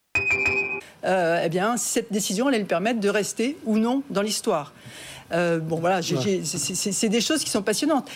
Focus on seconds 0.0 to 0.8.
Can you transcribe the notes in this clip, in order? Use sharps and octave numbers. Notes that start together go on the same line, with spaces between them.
D#7
D7
D#7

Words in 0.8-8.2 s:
euh, eh bien, cette décision allait lui permettre de rester ou non dans l'histoire. Euh, bon voilà, c'est des choses qui sont passionnantes.